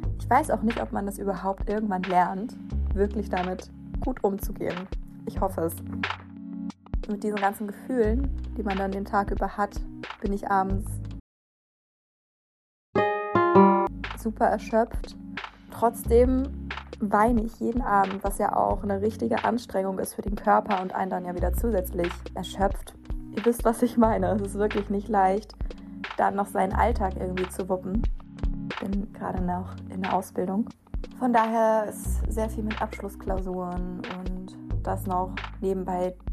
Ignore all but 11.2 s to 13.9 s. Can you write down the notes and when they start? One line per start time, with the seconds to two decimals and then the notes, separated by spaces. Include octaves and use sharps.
12.95 G#4 D#5
13.35 F4
13.55 G3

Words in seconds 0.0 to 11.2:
ich weiß auch nicht, ob man das überhaupt irgendwann lernt, wirklich damit gut umzugehen. Ich hoffe es. Mit diesen ganzen Gefühlen, die man dann den Tag über hat, bin ich abends